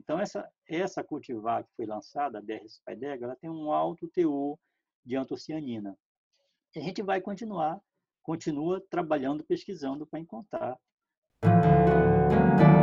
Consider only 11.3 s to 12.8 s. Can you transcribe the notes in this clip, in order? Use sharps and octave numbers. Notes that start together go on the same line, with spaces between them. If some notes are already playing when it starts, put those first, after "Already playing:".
A2 E3 F3
D2
B3 F#4
F#3 G#3 A#3 C#4
D#2 D#3 E4 A4 D5